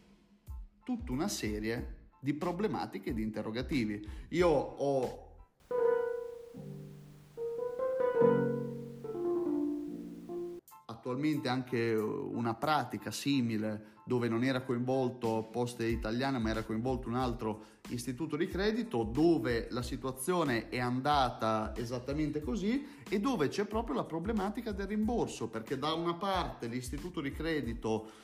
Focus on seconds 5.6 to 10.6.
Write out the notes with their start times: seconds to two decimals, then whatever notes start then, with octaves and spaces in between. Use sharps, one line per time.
5.71 B4
5.78 A#4
5.85 B4
6.54 D3 G3 C4
7.37 A#4
7.58 B4
7.79 C5
8.00 B4
8.15 A#4
8.21 C#3 F#3 A#3 C#4 B4
9.04 A4
9.14 F4
9.25 F4
9.36 E4
9.46 D4
9.88 F3 A#3 C#4
10.29 F4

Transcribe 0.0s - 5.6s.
tutta una serie di problematiche e di interrogativi. Io ho